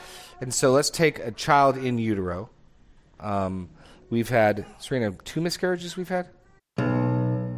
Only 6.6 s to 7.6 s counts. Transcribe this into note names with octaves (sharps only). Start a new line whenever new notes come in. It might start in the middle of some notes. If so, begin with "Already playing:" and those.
B1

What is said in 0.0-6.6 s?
And so let's take a child in utero. Um, we've had, Serena, two miscarriages we've had?